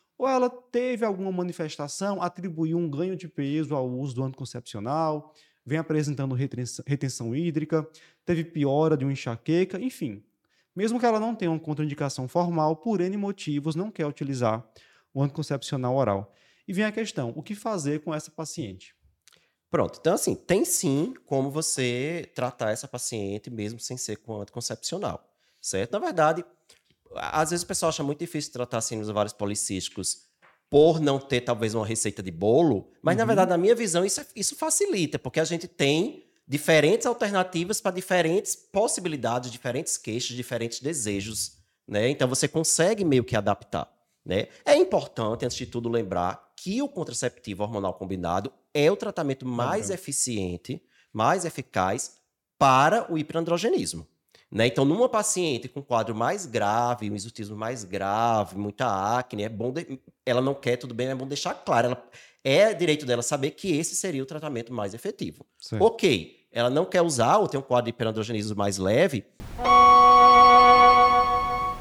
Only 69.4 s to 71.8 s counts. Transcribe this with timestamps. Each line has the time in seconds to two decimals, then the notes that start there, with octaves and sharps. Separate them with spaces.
69.61 B3 C#6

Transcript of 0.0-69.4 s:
ou ela teve alguma manifestação, atribuiu um ganho de peso ao uso do anticoncepcional, vem apresentando retenção, hídrica, teve piora de uma enxaqueca, enfim. Mesmo que ela não tenha uma contraindicação formal, por N motivos não quer utilizar o anticoncepcional oral. E vem a questão: o que fazer com essa paciente? Pronto, então assim, tem sim como você tratar essa paciente mesmo sem ser com anticoncepcional, certo? Na verdade, às vezes o pessoal acha muito difícil tratar nos ovários policísticos por não ter talvez uma receita de bolo, mas uhum. na verdade, na minha visão, isso, é, isso facilita, porque a gente tem diferentes alternativas para diferentes possibilidades, diferentes queixas, diferentes desejos, né? Então você consegue meio que adaptar, né? É importante, antes de tudo, lembrar que o contraceptivo hormonal combinado é o tratamento mais uhum. eficiente, mais eficaz para o hiperandrogenismo. Né? Então, numa paciente com quadro mais grave, um exotismo mais grave, muita acne, é bom de... ela não quer, tudo bem, é bom deixar claro. Ela... É direito dela saber que esse seria o tratamento mais efetivo. Sim. Ok, ela não quer usar ou tem um quadro de hiperandrogenismo mais leve,